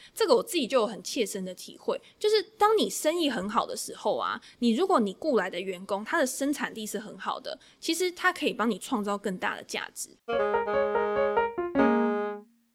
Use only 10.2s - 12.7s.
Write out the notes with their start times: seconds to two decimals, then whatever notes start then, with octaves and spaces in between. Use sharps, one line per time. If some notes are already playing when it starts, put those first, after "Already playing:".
10.29 A#3 C#5
10.39 G#3
10.54 A#4
10.67 G#3
10.74 C#5
10.95 A#4
11.16 C#5
11.37 A#4
11.58 F4
11.75 C#4
11.79 G#3 A#3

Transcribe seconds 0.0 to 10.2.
这个我自己就有很切身的体会，就是当你生意很好的时候啊，你如果你雇来的员工他的生产力是很好的，其实他可以帮你创造更大的价值。